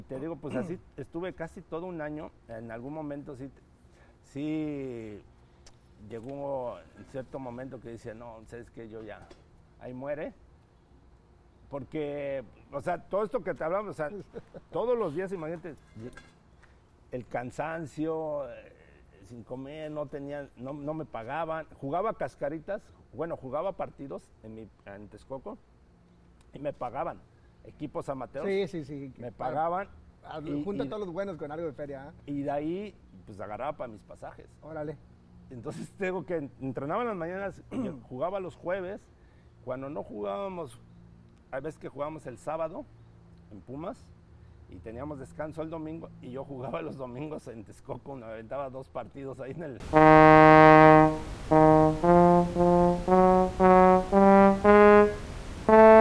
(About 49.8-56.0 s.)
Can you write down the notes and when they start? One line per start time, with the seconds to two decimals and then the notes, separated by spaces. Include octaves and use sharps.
49.94 D#3
51.51 D#3
52.03 F3
52.56 F3
53.08 F#3
53.60 F#3
54.12 G3
54.65 G#3
55.69 A3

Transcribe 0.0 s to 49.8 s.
te digo, pues así estuve casi todo un año. En algún momento sí, sí llegó en cierto momento que decía, no, sabes que yo ya, ahí muere. Porque, o sea, todo esto que te hablamos, o sea, todos los días, imagínate, el cansancio, sin comer, no tenía, no, no me pagaban. Jugaba cascaritas, bueno, jugaba partidos en, mi, en Texcoco y me pagaban. Equipos amateurs Sí, sí, sí. me pagaban. Ah, y- Junta y- a todos los buenos con algo de feria. ¿ah? Y de ahí, pues agarraba para mis pasajes. Órale. Entonces tengo que entrenaba en las mañanas, jugaba los jueves. Cuando no jugábamos, hay veces que jugábamos el sábado en Pumas y teníamos descanso el domingo y yo jugaba los domingos en Texcoco, me aventaba dos partidos ahí en el